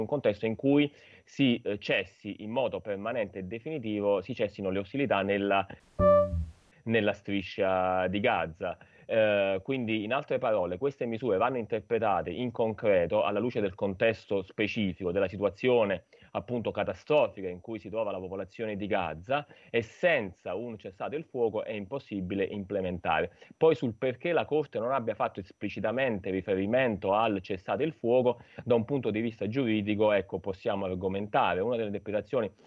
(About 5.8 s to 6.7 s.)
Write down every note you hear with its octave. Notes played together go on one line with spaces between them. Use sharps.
F#2 D5
E2